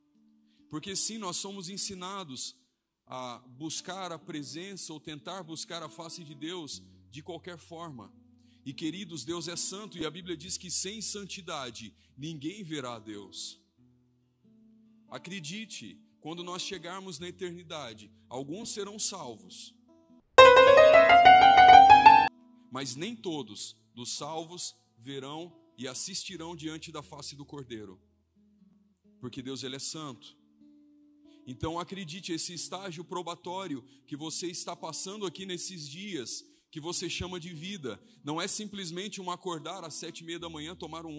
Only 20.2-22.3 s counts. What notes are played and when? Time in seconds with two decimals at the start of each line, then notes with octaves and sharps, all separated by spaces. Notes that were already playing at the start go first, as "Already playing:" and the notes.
20.38 C5
20.45 B4
20.56 C5
20.67 C#5
20.77 D#5
20.94 E5
21.09 F5
21.25 F#5
21.41 G5
21.57 F#5
21.68 F#5
21.73 G5
21.90 G#5
22.06 A5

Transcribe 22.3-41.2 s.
mas nem todos dos salvos verão e assistirão diante da face do Cordeiro. Porque Deus ele é santo. Então acredite, esse estágio probatório que você está passando aqui nesses dias, que você chama de vida, não é simplesmente um acordar às sete e meia da manhã, tomar um